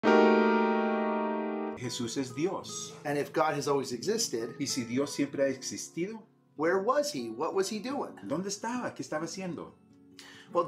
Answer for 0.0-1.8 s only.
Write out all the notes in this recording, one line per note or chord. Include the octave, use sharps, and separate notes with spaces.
A3 A#3 D#4 F#4 G4 A#4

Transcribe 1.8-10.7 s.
Jesús es Dios. and if God has always existed, Y si Dios siempre ha existido, where was he? What was he doing? ¿dónde estaba? ¿Qué estaba haciendo? Well,